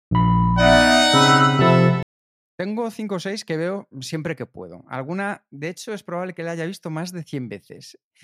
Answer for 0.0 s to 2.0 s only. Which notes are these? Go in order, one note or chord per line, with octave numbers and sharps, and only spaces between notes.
A#1 B5
B3 D#4 D5 E5 F#5
C#3 C4 B5 E6
C3 F3 A4 E5